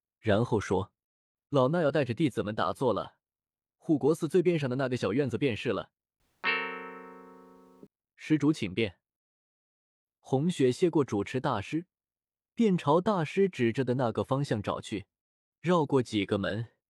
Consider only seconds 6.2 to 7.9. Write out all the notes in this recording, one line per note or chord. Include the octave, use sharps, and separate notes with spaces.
F#3 C4 A4 A#4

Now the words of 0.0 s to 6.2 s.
然后说：“老衲要带着弟子们打坐了。护国寺最边上的那个小院子便是了，